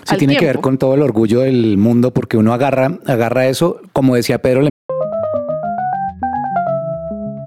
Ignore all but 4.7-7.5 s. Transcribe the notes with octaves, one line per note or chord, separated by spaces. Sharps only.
D#3 C5
G#3 D#5
E5
G#2 D#5
B3 D5
D#3 D#5
G#3 F5
C#3 F#5
F#3 G5
E2
B3 G5
C#3 G#5
G5
F#3 F5
C#3 E5
E3
C#2
G#3
C#3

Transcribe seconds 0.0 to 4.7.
Sí, Al tiene que ver tiempo. con todo el orgullo del mundo porque uno agarra, agarra eso, como decía Pedro, le